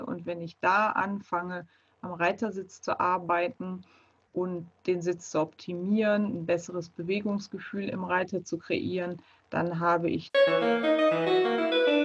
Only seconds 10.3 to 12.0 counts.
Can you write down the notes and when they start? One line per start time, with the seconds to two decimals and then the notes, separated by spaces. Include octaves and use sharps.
10.35 C#5
10.47 E3
10.61 A#3
10.83 D#4
10.98 D#5
11.11 E3
11.26 F#4
11.45 A#3
11.58 E4
11.72 B4
11.87 D4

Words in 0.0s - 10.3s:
Und wenn ich da anfange, am Reitersitz zu arbeiten und den Sitz zu optimieren, ein besseres Bewegungsgefühl im Reiter zu kreieren, dann habe ich